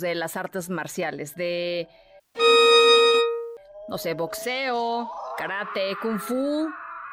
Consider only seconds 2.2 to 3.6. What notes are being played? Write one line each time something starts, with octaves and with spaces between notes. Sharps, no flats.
A#4 D#6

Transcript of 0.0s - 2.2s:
de las artes marciales? De,